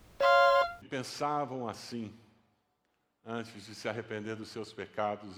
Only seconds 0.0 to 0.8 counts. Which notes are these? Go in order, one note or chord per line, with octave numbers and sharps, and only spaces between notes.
C#5 F5 C6